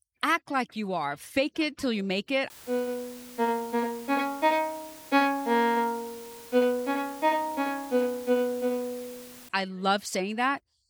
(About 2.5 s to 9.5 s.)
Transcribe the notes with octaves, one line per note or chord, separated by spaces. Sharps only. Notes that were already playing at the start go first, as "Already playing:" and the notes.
B3
A#3
A#3
C#4
D#4
C#4
A#3
B3
C#4
D#4
C#4
B3
B3
B3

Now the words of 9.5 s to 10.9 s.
I love saying that.